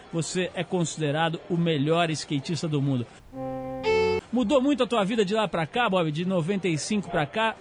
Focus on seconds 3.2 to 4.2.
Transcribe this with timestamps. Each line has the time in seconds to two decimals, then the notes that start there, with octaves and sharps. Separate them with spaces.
3.33 C3 C4
3.84 F#2 F#3 A4